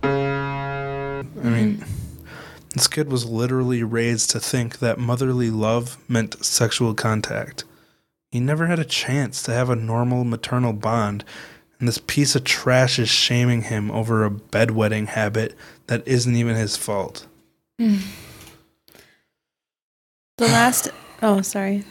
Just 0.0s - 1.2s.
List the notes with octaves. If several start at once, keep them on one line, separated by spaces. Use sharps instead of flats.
C#3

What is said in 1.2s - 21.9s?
I mm-hmm. mean, this kid was literally raised to think that motherly love meant sexual contact. He never had a chance to have a normal maternal bond, and this piece of trash is shaming him over a bedwetting habit that isn't even his fault. Mm. The last. Oh, sorry.